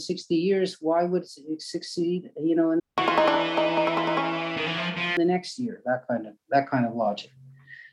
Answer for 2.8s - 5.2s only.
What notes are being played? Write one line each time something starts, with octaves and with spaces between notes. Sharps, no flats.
E3 F#4
F4
D#4
D4
D#4
D#4
E4
F4
D#4
C#4
D#3
E3
F3
F3